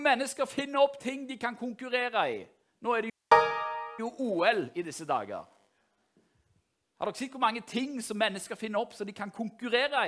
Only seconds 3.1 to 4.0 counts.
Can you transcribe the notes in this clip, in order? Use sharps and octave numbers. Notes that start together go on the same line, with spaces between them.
A#4 D#5 G#5 A#5 D6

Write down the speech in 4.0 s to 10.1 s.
jo OL i disse dager. Har dere sett hvor mange ting som mennesker finner opp som de kan konkurrere